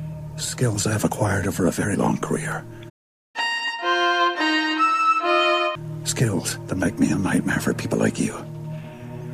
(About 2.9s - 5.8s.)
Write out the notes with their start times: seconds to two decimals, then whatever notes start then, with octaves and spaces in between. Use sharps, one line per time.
3.37 A#5
3.80 F4 C5
4.37 D#4 A#5
4.79 E6
5.21 F4 D#5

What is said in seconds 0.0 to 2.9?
Skills I have acquired over a very long career.